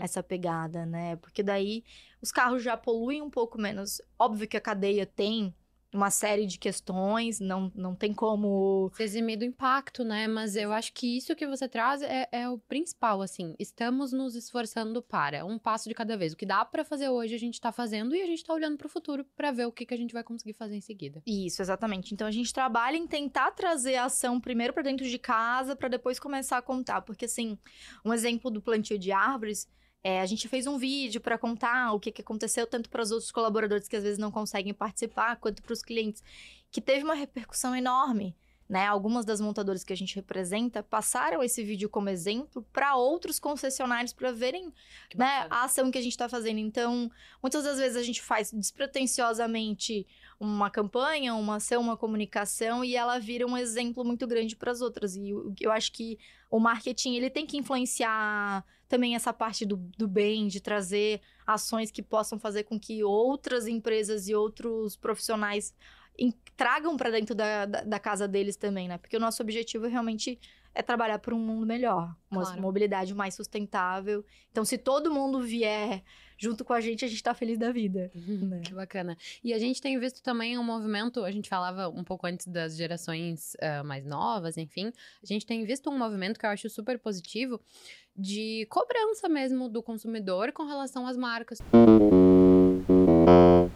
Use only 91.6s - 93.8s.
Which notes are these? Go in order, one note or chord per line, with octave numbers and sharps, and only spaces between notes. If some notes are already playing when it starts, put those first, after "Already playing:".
A#2
A2
G#2
F#2
F#2
E2
F2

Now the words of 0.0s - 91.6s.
essa pegada, né? Porque daí os carros já poluem um pouco menos. Óbvio que a cadeia tem uma série de questões, não, não tem como. Se eximir do impacto, né? Mas eu acho que isso que você traz é, é o principal, assim. Estamos nos esforçando para um passo de cada vez. O que dá para fazer hoje, a gente tá fazendo e a gente tá olhando para o futuro para ver o que, que a gente vai conseguir fazer em seguida. Isso, exatamente. Então a gente trabalha em tentar trazer a ação primeiro para dentro de casa, para depois começar a contar. Porque, assim, um exemplo do plantio de árvores é, a gente fez um vídeo para contar o que, que aconteceu, tanto para os outros colaboradores que às vezes não conseguem participar, quanto para os clientes, que teve uma repercussão enorme né? Algumas das montadoras que a gente representa passaram esse vídeo como exemplo para outros concessionários para verem né, a ação que a gente está fazendo. Então, muitas das vezes a gente faz despretensiosamente uma campanha, uma ação, uma comunicação e ela vira um exemplo muito grande para as outras. E eu, eu, acho que o marketing ele tem que influenciar também essa parte do, do bem, de trazer ações que possam fazer com que outras empresas e outros profissionais tragam para dentro da, da, da, casa deles também, né? Porque o nosso objetivo realmente é trabalhar por um mundo melhor, uma claro. mobilidade mais sustentável. Então, se todo mundo vier junto com a gente, a gente tá feliz da vida. Uhum, né? Que bacana. E a gente tem visto também um movimento, a gente falava um pouco antes das gerações uh, mais novas, enfim, a gente tem visto um movimento que eu acho super positivo de cobrança mesmo do consumidor com relação às marcas.